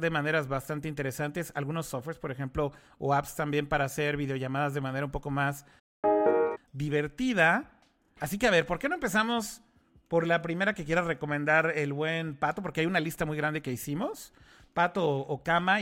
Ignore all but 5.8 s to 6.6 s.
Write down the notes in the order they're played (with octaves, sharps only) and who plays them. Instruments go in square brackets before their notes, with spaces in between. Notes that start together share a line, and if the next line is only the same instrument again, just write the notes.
[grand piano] D#4 G#4
F#4 A#4